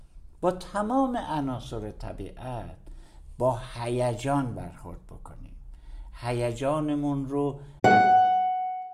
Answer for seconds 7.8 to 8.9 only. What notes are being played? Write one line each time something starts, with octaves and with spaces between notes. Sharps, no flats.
F#5